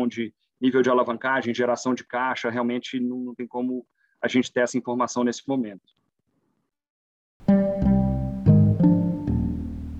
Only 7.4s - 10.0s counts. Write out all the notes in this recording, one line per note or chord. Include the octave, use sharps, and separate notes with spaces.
G3
C2 G3
G#2 D#3 G#3
F3 D4
D#1